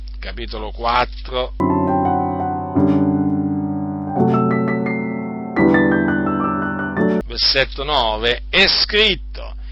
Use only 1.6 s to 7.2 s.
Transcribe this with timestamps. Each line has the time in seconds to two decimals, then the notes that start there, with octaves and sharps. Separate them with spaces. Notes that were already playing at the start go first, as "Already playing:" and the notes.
Already playing: F#2 D3 F#3 C4 E4 B5 C6
1.70 A5
1.87 G5
2.05 F#5
2.40 F#5
2.75 F#2 D3 G3
4.07 G5
4.15 C3 F#3 A3 F#5
4.34 E6
4.51 B6
4.68 B6
4.86 C7
5.56 E2 D3 G3 B3 E4 B6
5.74 A6
5.91 G6
6.08 F#6
6.26 E6
6.40 D6
6.44 E6
6.62 F#6
6.79 F#6
6.97 F#3 A3 D4 A6